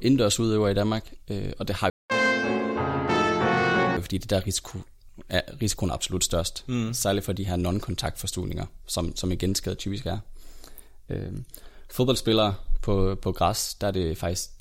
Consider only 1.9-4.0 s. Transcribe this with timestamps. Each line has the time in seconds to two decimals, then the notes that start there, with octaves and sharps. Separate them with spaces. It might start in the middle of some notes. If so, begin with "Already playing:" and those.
2.10 A#2 A3 C4 C5
2.43 A#2 A3 C#4 F#4
2.76 F1 F2 C#3
3.08 A2 F3 A3 D#4 F#4 A4
3.40 C#2 C3 F3 A#3 F#4
3.74 C3 F#3 A#3 C#4